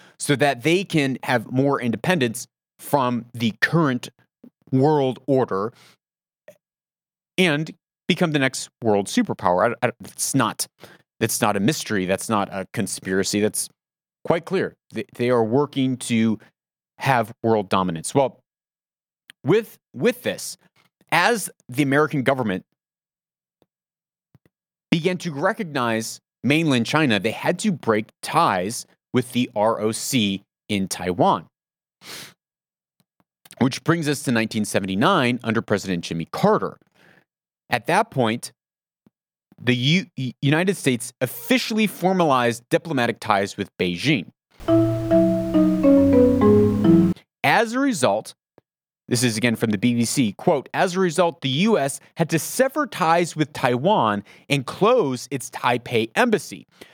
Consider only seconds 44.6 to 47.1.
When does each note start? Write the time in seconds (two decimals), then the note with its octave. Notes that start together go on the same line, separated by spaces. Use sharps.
44.68 A#2 E4 E5
45.11 F#3 E4 E5
45.54 F#3 D#4 D#5
45.83 C#4 C#5
45.97 F#2
46.13 B3 B4
46.41 G#2 G#3 G#4
46.84 E3 F#3 E4